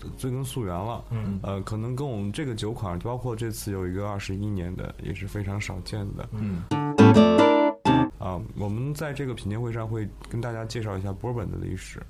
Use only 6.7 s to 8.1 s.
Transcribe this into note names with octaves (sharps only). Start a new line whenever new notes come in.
D3
A2 G3 B3 C#4 A4 A5
F2 A3 D5
D4 E4 A#4 D5
D#2 C3 C#4 A5